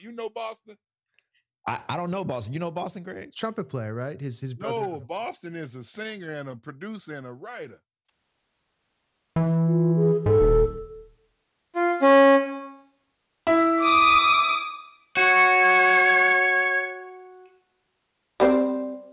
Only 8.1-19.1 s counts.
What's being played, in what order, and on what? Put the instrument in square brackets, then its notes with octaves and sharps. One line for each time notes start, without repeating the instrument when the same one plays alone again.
[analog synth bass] E3
[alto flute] F4
G#4
[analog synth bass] G#2 [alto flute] A4
[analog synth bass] D#1
[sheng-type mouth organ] F4
C#4
[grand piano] E4
[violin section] D6 D#6
[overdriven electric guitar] F#4 [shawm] C#5
[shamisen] G3 C4 C5